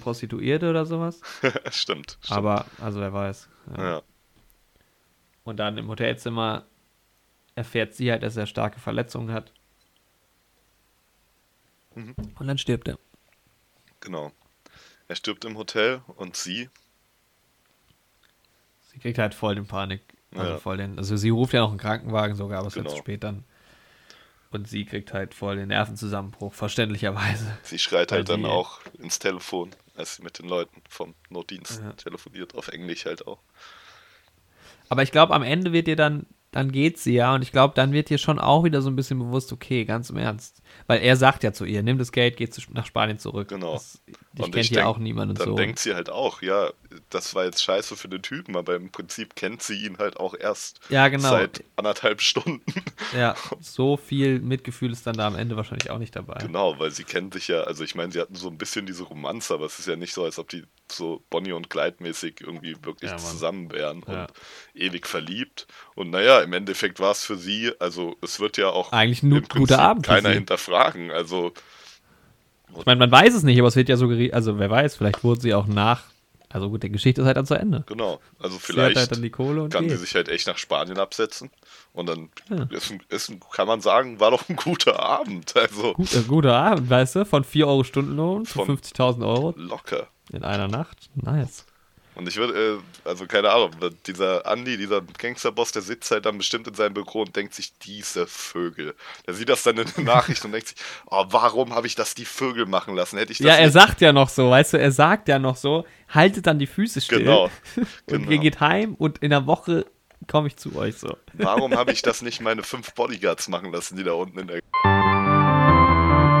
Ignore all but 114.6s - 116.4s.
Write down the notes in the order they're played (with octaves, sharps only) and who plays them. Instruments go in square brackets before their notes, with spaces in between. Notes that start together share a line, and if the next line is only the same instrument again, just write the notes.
[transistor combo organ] C6
G2 A5
G2 C6
D6
D3
A5
C4
E2 C6
E2
D3